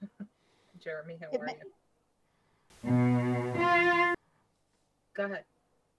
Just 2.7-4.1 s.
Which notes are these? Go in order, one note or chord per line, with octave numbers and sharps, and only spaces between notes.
B2
F4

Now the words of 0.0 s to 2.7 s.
Jeremy, how It are ma- you?